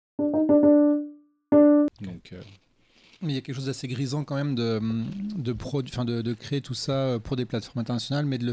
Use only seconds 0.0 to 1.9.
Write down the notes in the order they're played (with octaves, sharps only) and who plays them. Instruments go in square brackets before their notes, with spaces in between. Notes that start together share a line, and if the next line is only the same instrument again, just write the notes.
[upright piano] D4
D#4
D4
D4
D4